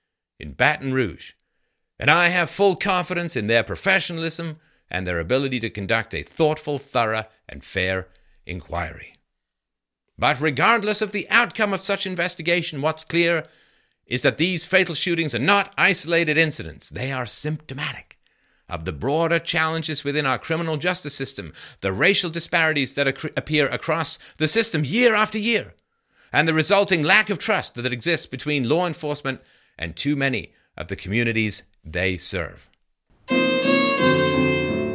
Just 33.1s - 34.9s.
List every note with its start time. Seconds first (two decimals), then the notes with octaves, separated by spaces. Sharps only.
33.29 C3 F3 A#3 D#4 C5
33.65 C3 F3 A#3 D#4 C#5
33.99 F2 D3 F#3 C5
34.34 F2 D3 F#3
34.68 A2 F#3 A3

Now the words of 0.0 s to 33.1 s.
in Baton Rouge, and I have full confidence in their professionalism and their ability to conduct a thoughtful, thorough, and fair inquiry. But regardless of the outcome of such investigation, what's clear is that these fatal shootings are not isolated incidents. They are symptomatic of the broader challenges within our criminal justice system, the racial disparities that ac- appear across the system year after year, and the resulting lack of trust that exists between law enforcement and too many of the communities they serve.